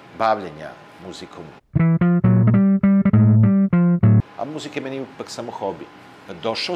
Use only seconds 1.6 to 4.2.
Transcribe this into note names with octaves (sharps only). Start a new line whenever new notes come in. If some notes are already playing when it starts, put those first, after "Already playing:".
D#3
E3
F3
A#2 F#3
G#3
G3
G3
G3
A2 G#3
G3
F3
A2 F#3